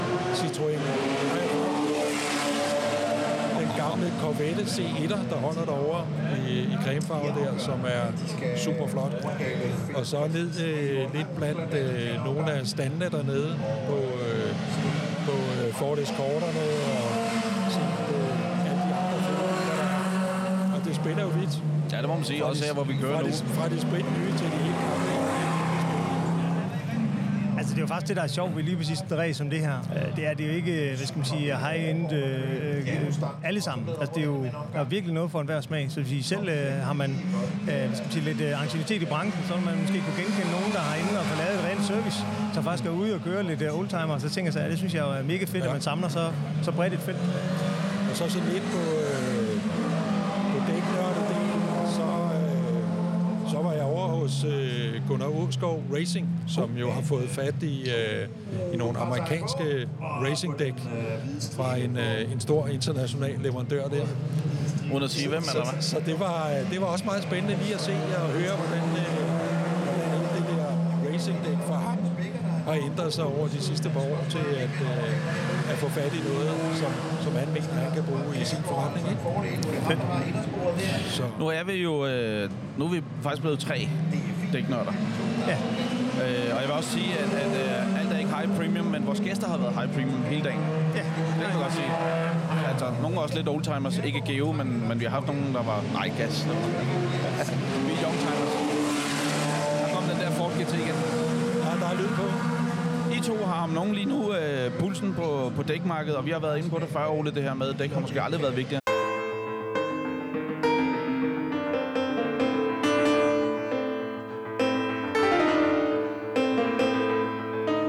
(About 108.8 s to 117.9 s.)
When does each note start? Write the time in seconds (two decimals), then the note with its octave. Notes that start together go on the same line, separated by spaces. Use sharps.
108.87 A2 C5
109.02 A2
109.17 A2
109.32 A2
109.47 A2
109.60 A2
109.75 D#3 C5
109.90 F2
110.05 F2
110.20 F2
110.34 D#3
110.49 D#3
110.63 F2 A#4
110.78 F2
110.93 C3
111.07 C3
111.22 D#3
111.37 F2
111.51 G2 D4
111.66 G2
111.73 C4
111.81 G2
111.95 G2 C4
112.10 D3
112.17 A#3
112.25 D3
112.40 A2 C4
112.54 A2
112.69 A2
112.83 A2 D4
112.98 A2
113.05 D4
113.13 A2
113.27 A2
113.42 A2
113.57 A2
113.71 A2 C4
113.86 A2
114.01 A2
114.16 A2
114.30 A2
114.45 A2
114.59 A2 C4
114.74 A2
114.89 A2
115.03 G2
115.15 A4
115.18 G2 G4
115.31 D3 F4
115.39 D#4
115.47 G2 D4
115.62 G2
115.77 G2
115.91 A2
116.06 A2
116.21 A2
116.36 A2 C4
116.50 A2
116.58 A#3
116.65 A2
116.79 A2 C4
116.94 A2
117.09 A2
117.23 A2
117.39 A2
117.53 A2
117.67 D3 D#4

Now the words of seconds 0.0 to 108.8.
Citroën. Gamle Corvette C1'er, der holder derovre i, i cremefarve der, som er super flot. Og så ned øh, lidt blandt øh, nogle af standene dernede på, øh, på øh, Ford Escorterne og set øh, alle de andre Og det spænder jo vidt. Ja, det må man sige. Også her, hvor vi kører fra nu. De, fra de spændende nye til de helt gamle. Altså, det er jo faktisk det, der er sjovt ved lige præcis et race som det her. Øh, Det er det er jo ikke, hvad skal man sige, high-end øh, øh, alle sammen. Altså, det er jo der er virkelig noget for enhver smag. Så hvis selv øh, har man øh, hvad skal man sige, lidt øh, aktivitet i branchen, så man måske kunne genkende nogen, der har inde og få lavet et rent service, så faktisk er ude og køre lidt øh, oldtimer. Så tænker jeg, ja, det synes jeg er mega fedt, ja. at man samler så, så bredt et felt. Og så så lidt på, øh, på dæknørdedelen, så, øh, så var jeg over hos øh, Gunnar Åskov Racing, som jo har fået fat i, øh, i nogle amerikanske racingdæk fra en, øh, en stor international leverandør der. Uden at sige hvem, så, eller hvad? Så det var, det var også meget spændende lige at se og høre, hvordan, øh, hvordan det der racingdæk for ham har ændret sig over de sidste par år til at, øh, at få fat i noget, som, som han mener, han kan bruge i sin forretning. Ikke? Så. Nu er vi jo øh, nu er vi faktisk blevet tre dæknørder. Ja. Øh, og jeg vil også sige, at, at øh, alt er ikke high premium, men vores gæster har været high premium hele dagen. Ja. Det kan jeg godt sige. Altså, nogle er også lidt oldtimers, ikke geo, men, men vi har haft nogen, der var... Nej, gas. vi er youngtimers. Der kom den der Ford GT igen. Ja, der er lyd på. I to har om nogen lige nu øh, pulsen på, på dækmarkedet, og vi har været inde på det før, Ole, det her med, dæk har måske aldrig været vigtigere,